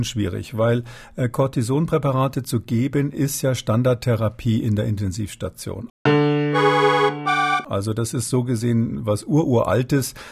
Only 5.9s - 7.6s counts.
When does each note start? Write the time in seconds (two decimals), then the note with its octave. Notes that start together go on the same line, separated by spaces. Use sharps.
6.05 D3
6.54 G#4 B4 C#6
7.26 F#5 G5 D6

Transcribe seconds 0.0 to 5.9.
schwierig, weil äh, Cortisonpräparate zu geben ist ja Standardtherapie in der Intensivstation.